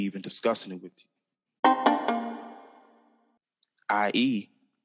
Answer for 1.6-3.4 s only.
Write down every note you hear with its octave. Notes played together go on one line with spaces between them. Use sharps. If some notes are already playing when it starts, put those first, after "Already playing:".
C4 D#4
A#3 D4
A#3